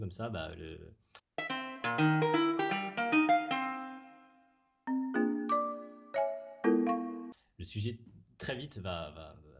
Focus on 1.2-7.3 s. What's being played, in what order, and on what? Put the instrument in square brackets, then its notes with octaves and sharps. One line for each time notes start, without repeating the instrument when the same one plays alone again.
[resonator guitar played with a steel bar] E5
C4
A#2
D#3
A#4
E4
G4
G3
A#3
D#4
F5
C4
[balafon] C4
A#3 D4 F4 G#4
D5 D6
C#5 E5 G#5
G#3 B3 E4 F4 A4 A#4
F5 C#6